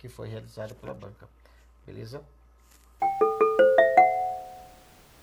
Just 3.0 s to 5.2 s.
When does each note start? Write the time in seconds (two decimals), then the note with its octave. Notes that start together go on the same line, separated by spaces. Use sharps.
3.02 G5
3.21 A4
3.41 A4
3.59 C5
3.78 E5
3.97 F#5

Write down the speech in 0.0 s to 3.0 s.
que foi realizada pela banca. Beleza?